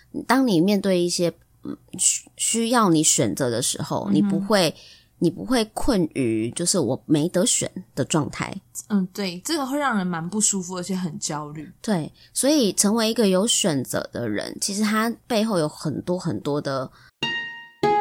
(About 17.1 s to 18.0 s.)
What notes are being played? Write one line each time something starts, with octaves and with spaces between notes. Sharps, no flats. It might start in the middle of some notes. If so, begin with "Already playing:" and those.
A#5
G#4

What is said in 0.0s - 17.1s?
当你面对一些需需要你选择的时候，嗯、你不会，你不会困于就是我没得选的状态。嗯，对，这个会让人蛮不舒服，而且很焦虑。对，所以成为一个有选择的人，其实他背后有很多很多的